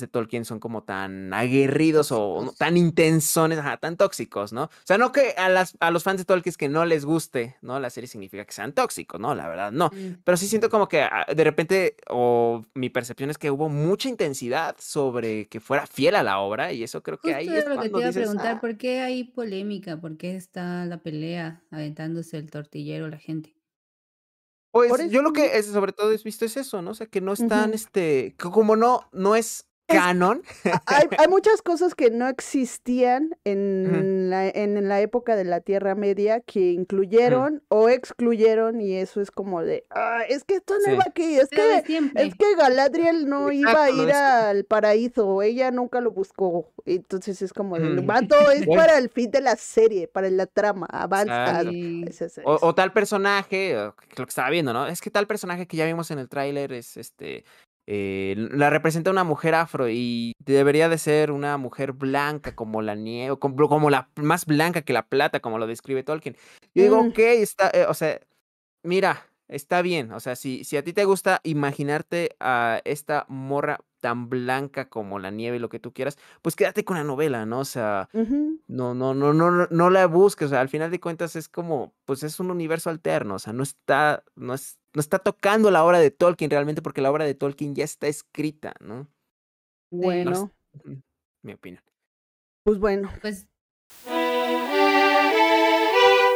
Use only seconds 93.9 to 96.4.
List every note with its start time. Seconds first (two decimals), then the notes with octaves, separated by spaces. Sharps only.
94.08 B3 E4
94.70 D4 G4
95.32 E4 A4
95.93 G4 B4